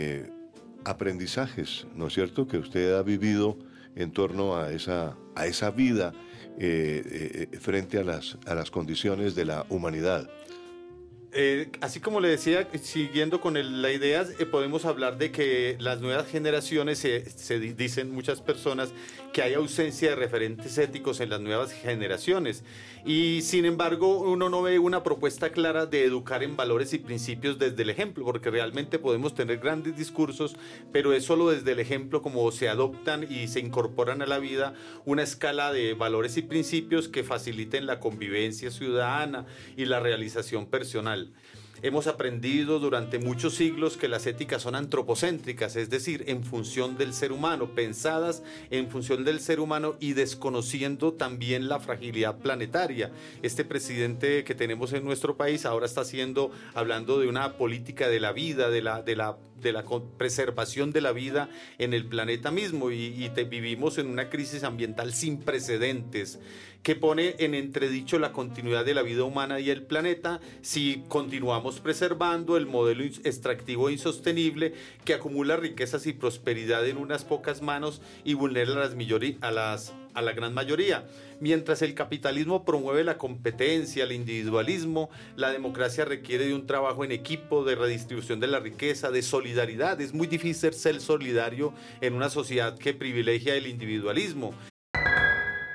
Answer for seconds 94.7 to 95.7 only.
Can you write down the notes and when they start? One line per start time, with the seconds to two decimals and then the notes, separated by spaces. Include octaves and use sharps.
94.95 B6
95.06 G#6
95.17 G#6